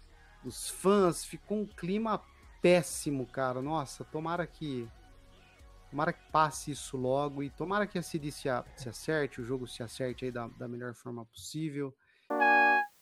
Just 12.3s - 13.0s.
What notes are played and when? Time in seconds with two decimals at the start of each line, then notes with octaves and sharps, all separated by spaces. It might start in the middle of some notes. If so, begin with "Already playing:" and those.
Already playing: A#3 D4 F#4
12.41 G#5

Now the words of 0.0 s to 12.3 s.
dos fãs, ficou um clima péssimo, cara. Nossa, tomara que. Tomara que passe isso logo e tomara que a CD se, se acerte, o jogo se acerte aí da, da melhor forma possível